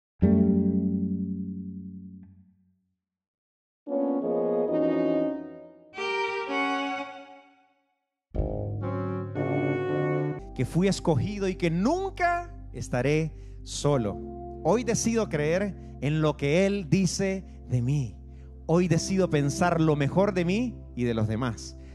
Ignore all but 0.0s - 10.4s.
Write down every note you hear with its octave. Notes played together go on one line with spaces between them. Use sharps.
F#2 G3 A3
A#3 B3 C#4 D4 F4 C#5
F3 A#3 B3 G#4 C#5 D#5
F2 E3 C#4 D#4 F#4 D#5
G4 A#4
C#4 F#5
G#1 G#2 D3
F#3 C4 C#4
A#1 C#3 D4 F#4
F2 D3